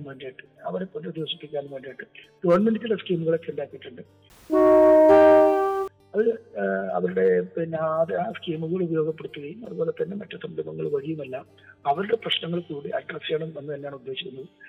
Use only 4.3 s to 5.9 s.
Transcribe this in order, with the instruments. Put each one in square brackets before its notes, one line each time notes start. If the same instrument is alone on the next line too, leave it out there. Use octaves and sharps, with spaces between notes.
[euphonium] D#4 [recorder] F#4
[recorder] G4